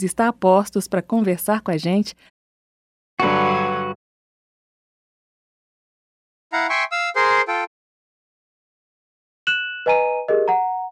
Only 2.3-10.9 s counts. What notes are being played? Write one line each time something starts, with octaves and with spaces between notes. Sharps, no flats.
G2 D3 F#3 F#4 B4
E4 F5 F#5 A#5
E5 G5 G#5 C6 C#6
F5 E6
G#4 A#4 C5 C6
F4 A4 G5
F#6 E7 F#7
B4 D#5 G#5 A#5 D#7
G4 G#4 A#4 D#5
F#5 A#5